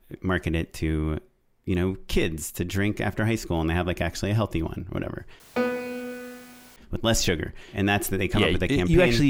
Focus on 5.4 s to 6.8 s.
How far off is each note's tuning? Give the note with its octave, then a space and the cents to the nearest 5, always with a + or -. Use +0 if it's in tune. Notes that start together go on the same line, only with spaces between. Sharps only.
B3 +5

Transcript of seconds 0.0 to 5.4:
market it to you know kids to drink after high school and they have like actually a healthy one whatever